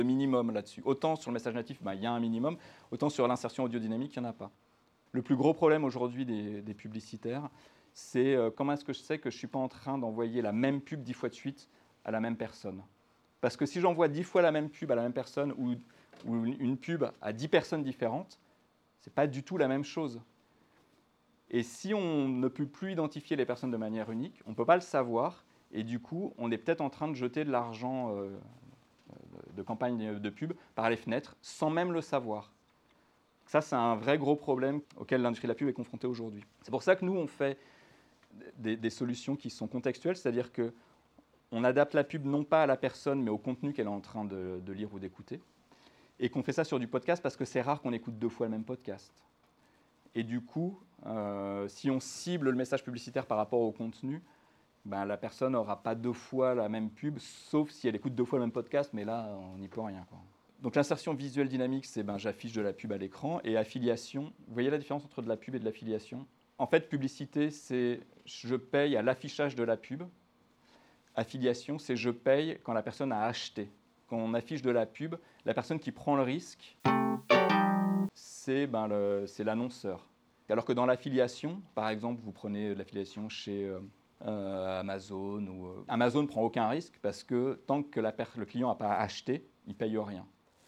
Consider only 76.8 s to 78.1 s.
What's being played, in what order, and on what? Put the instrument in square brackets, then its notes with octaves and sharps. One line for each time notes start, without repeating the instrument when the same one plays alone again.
[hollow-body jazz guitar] C3 A3
F#3 F#4 G4 A4 C#5 D5
F3 G3 D#4 G4 G5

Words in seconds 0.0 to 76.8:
minimum là-dessus. Autant sur le message natif, bah, il y a un minimum, autant sur l'insertion audio-dynamique, il n'y en a pas. Le plus gros problème aujourd'hui des, publicitaires, c'est euh, comment est-ce que je sais que je ne suis pas en train d'envoyer la même pub dix fois de suite à la même personne? Parce que si j'envoie 10 fois la même pub à la même personne ou, une pub à 10 personnes différentes, ce n'est pas du tout la même chose. Et si on ne peut plus identifier les personnes de manière unique, on ne peut pas le savoir, et du coup, on est peut-être en train de jeter de l'argent euh, de campagne de pub par les fenêtres sans même le savoir. Ça, c'est un vrai gros problème auquel l'industrie de la pub est confrontée aujourd'hui. C'est pour ça que nous, on fait des, des solutions qui sont contextuelles, c'est-à-dire que on adapte la pub non pas à la personne, mais au contenu qu'elle est en train de, lire ou d'écouter. et qu'on fait ça sur du podcast parce que c'est rare qu'on écoute deux fois le même podcast. Et du coup, euh, si on cible le message publicitaire par rapport au contenu, ben, la personne n'aura pas deux fois la même pub, sauf si elle écoute deux fois le même podcast, mais là, on n'y peut rien. Donc l'insertion visuelle dynamique, c'est ben, j'affiche de la pub à l'écran, et affiliation, vous voyez la différence entre de la pub et de l'affiliation? En fait, publicité, c'est je paye à l'affichage de la pub. Affiliation, c'est je paye quand la personne a acheté. Quand on affiche de la pub, la personne qui prend le risque,